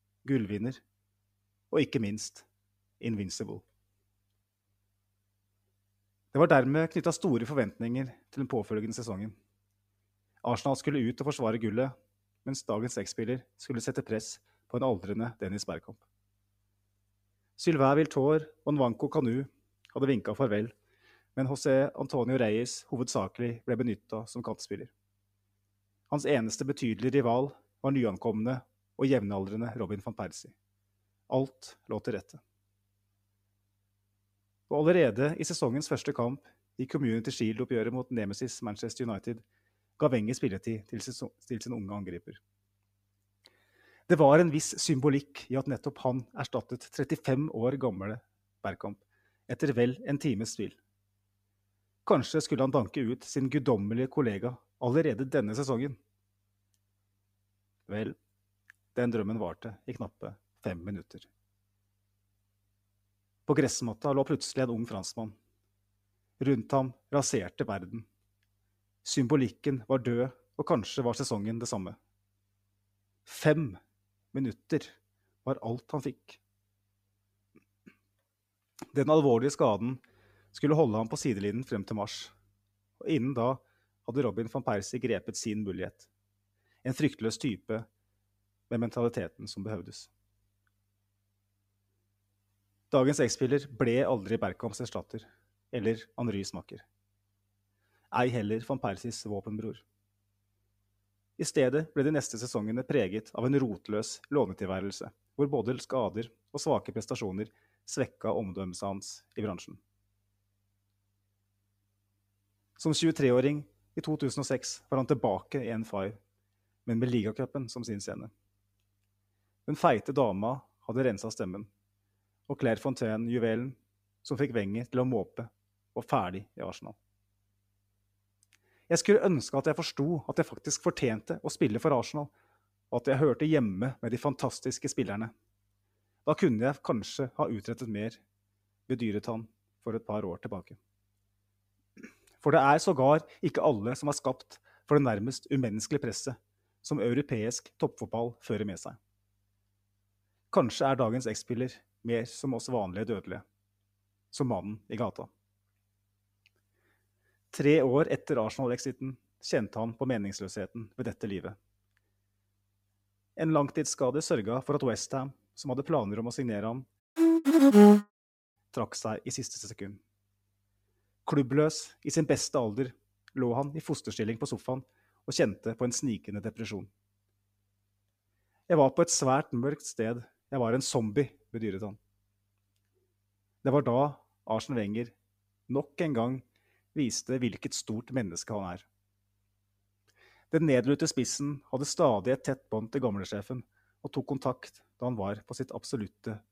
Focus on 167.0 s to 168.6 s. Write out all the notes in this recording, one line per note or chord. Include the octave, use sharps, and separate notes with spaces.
E4
C#4
E4
C#4
G#3